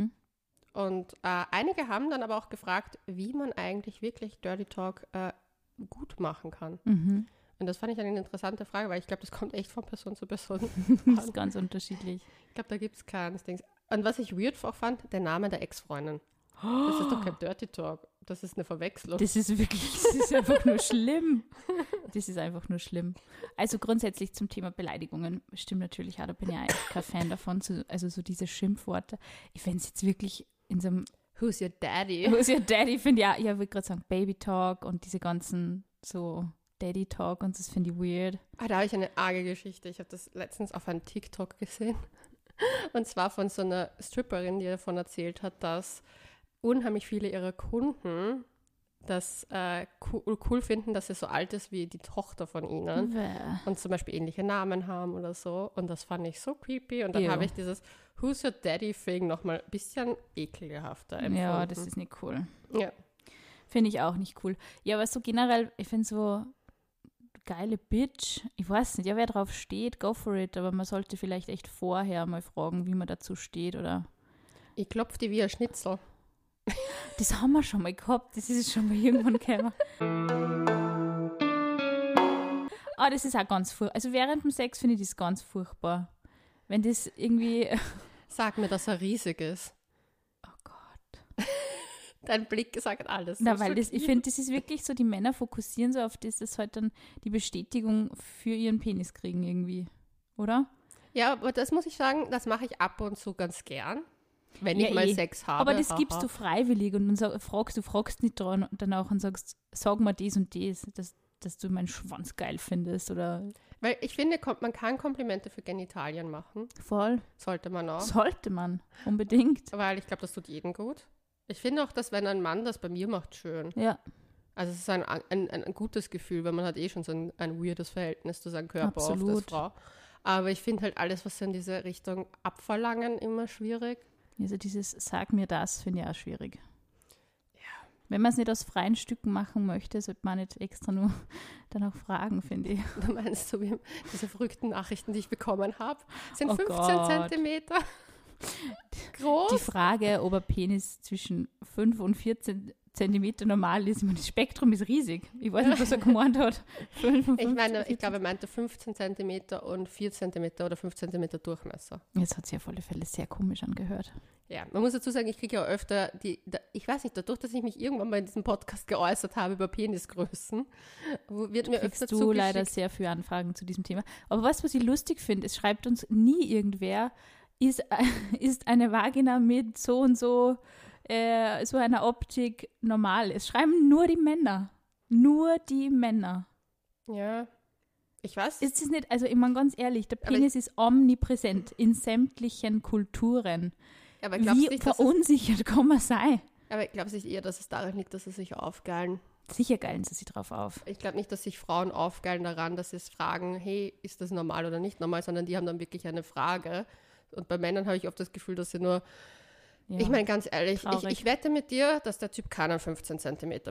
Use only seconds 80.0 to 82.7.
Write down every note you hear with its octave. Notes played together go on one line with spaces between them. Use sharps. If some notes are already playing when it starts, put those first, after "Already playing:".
Already playing: E3 A3
B3
A3
D4
C#4
F#3 C#4